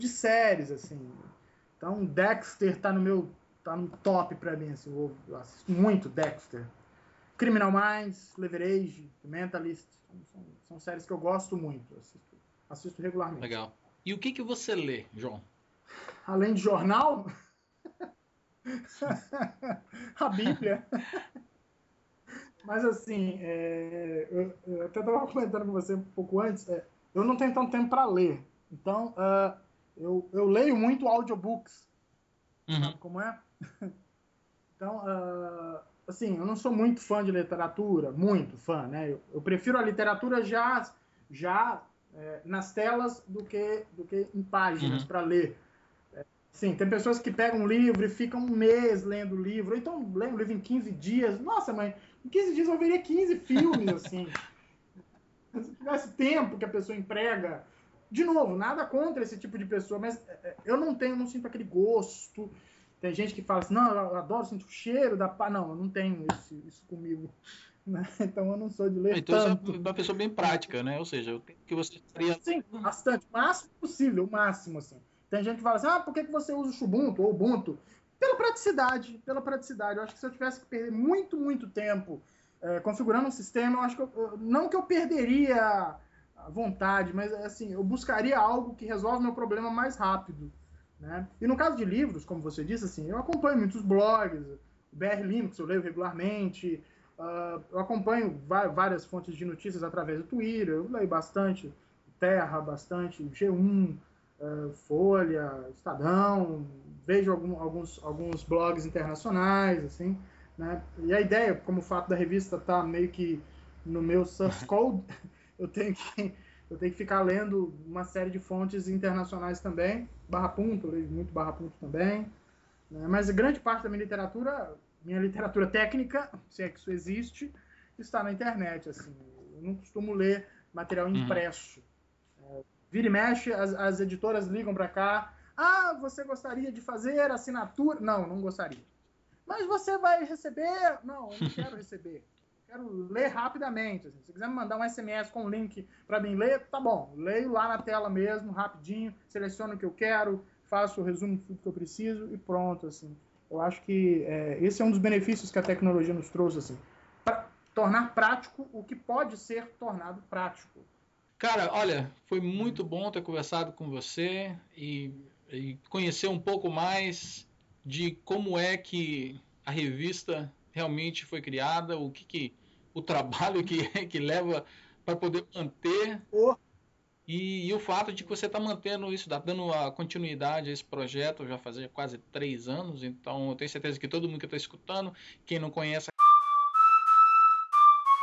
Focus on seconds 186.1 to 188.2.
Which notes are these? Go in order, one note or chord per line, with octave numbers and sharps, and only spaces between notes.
D6
D6
E6
E6
D6
C#6